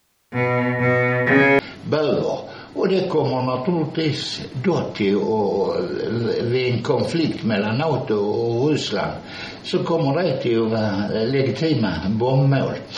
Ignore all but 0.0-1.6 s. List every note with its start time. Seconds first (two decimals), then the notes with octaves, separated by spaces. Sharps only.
0.33 B2
0.79 B2
1.26 C#3